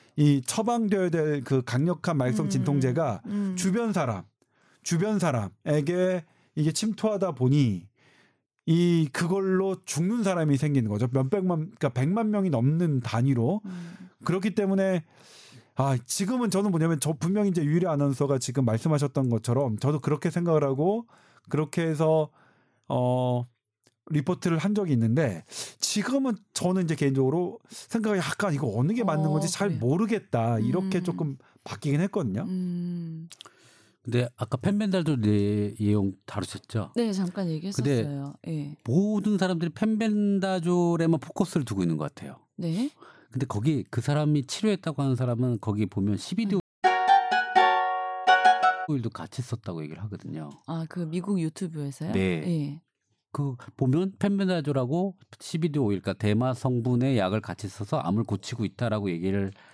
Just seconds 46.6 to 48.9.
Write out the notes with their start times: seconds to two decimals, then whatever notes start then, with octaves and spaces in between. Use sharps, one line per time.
46.84 F#4 A#4 C#5 F#5 G#5
47.08 G5 A5
47.31 F#5 G#5
47.55 F#4 A#4 C#5 G5 A5
48.27 F#4 A#4 C#5 F#5 G#5
48.45 F#5 G#5
48.63 E5 F#5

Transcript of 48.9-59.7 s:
오일도 같이 썼다고 얘기를 하거든요. 아, 그 미국 유튜브에서요? 네. 네. 그 보면 펜벤다졸하고 CBD 오일, 그러니까 대마 성분의 약을 같이 써서 암을 고치고 있다라고 얘기를